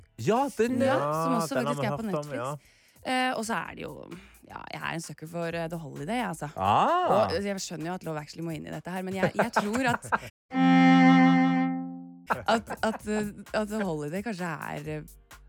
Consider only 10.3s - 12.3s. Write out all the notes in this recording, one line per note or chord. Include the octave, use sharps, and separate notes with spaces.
F3 C4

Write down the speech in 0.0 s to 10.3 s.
ja, den Ja, ja. som også den faktisk er på Netflix. om. Eh, og så er det jo Ja, jeg er en sucker for eh, The Holiday, jeg, altså. Ah. Og jeg skjønner jo at Love Actually må inn i dette her, men jeg, jeg tror at,